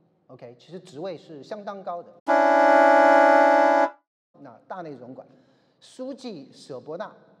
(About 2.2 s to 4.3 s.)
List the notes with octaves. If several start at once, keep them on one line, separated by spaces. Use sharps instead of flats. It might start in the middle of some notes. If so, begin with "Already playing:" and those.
C#4 D4 E4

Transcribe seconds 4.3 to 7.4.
那大内总管、书记舍伯纳，